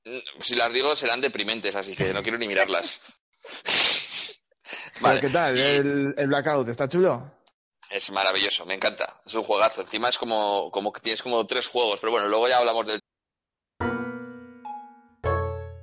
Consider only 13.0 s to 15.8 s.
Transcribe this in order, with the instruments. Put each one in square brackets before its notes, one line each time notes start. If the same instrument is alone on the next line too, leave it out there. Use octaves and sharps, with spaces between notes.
[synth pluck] F#2 B2 [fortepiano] A#3 B3 B5
[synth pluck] G#5
[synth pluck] F2 B2 [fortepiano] A4 C#5